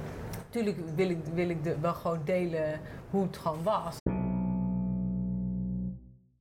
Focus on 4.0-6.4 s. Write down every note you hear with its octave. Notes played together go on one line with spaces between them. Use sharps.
B1 C3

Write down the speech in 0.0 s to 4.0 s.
Tuurlijk wil ik, wil ik de, wel gewoon delen hoe het gewoon was.